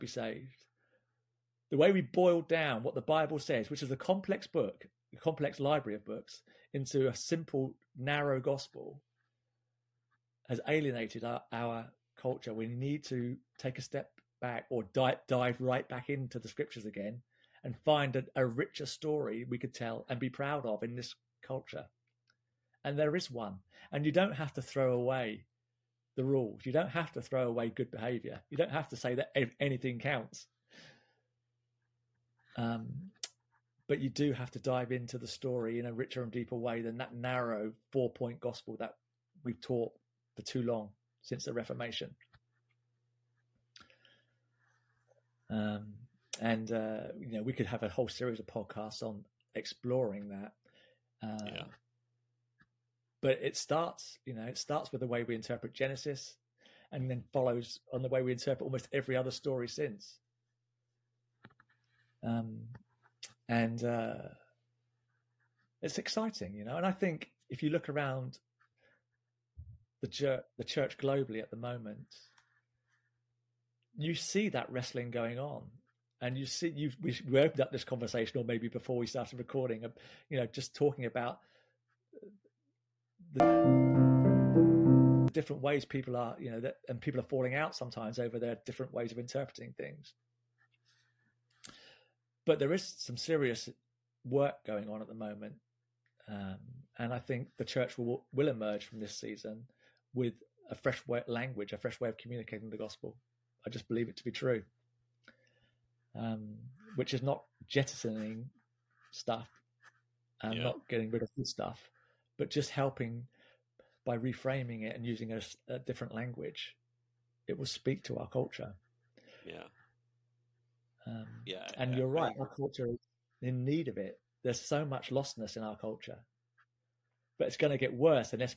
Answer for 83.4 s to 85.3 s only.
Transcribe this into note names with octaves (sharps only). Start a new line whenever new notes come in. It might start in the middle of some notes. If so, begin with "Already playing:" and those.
Already playing: E3 D5 F5
C3
C3
G3
E3
C3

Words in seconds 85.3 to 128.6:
different ways people are, you know, that, and people are falling out sometimes over their different ways of interpreting things. But there is some serious work going on at the moment, um, and I think the church will will emerge from this season with a fresh way, language, a fresh way of communicating the gospel. I just believe it to be true, um, which is not jettisoning stuff and yeah. not getting rid of good stuff, but just helping by reframing it and using a, a different language, it will speak to our culture. Yeah. Um, yeah. And yeah, you're right, our culture is in need of it. There's so much lostness in our culture. But it's going to get worse unless